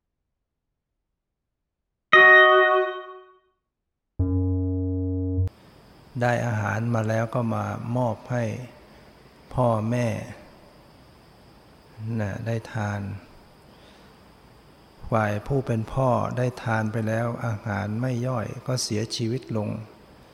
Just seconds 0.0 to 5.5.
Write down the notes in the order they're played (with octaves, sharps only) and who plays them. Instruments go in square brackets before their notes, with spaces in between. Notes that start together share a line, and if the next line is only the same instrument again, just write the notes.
[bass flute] F#4 [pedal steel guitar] D#5
[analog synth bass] F#2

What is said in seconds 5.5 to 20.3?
ได้อาหารมาแล้วก็มามอบให้พ่อแม่นะได้ทานฝ่ายผู้เป็นพ่อได้ทานไปแล้วอาหารไม่ย่อยก็เสียชีวิตลง